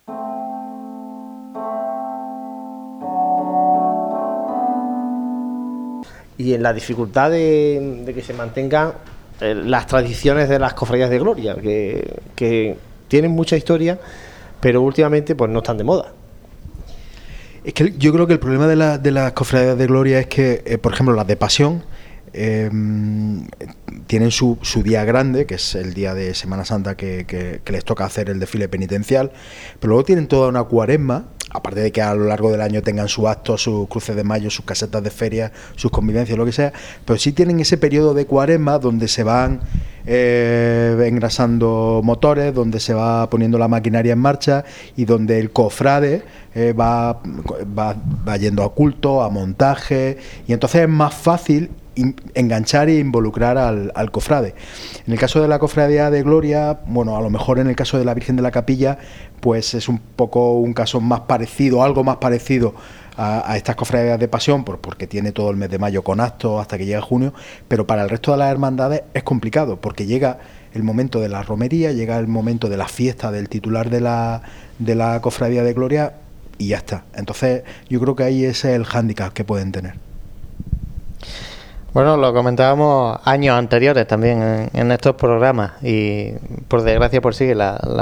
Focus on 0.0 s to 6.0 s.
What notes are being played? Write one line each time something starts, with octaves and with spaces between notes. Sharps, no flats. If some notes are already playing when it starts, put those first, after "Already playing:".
A3 C4
A3 C4
D3 F#3
D3 F#3
A3 C4
A3 C4
B3 D4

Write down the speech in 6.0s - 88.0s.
y en la dificultad de, que se mantengan eh, las tradiciones de las cofradías de gloria, que, que tienen mucha historia pero últimamente pues no están de moda. Es que yo creo que el problema de, la, de las cofradías de gloria es que, eh, por ejemplo, las de pasión eh, tienen su, su, día grande, que es el día de Semana Santa que, que, les toca hacer el desfile penitencial, pero luego tienen toda una cuaresma aparte de que a lo largo del año tengan su acto, sus cruces de mayo, sus casetas de feria, sus convivencias, lo que sea, pero sí tienen ese periodo de cuaresma donde se van eh, engrasando motores, donde se va poniendo la maquinaria en marcha y donde el cofrade eh, va, va yendo a culto, a montaje, y entonces es más fácil enganchar e involucrar al, cofrade. En el caso de la cofradía de Gloria, bueno, a lo mejor en el caso de la Virgen de la Capilla, pues es un poco un caso más parecido, algo más parecido a, estas cofradías de pasión, por, porque tiene todo el mes de mayo con actos hasta que llega junio, pero para el resto de las hermandades es complicado, porque llega el momento de la romería, llega el momento de la fiesta del titular de la, de la cofradía de Gloria y ya está. Entonces yo creo que ahí ese es el hándicap que pueden tener. Bueno, lo comentábamos años anteriores también en, estos programas y por desgracia por sigue la,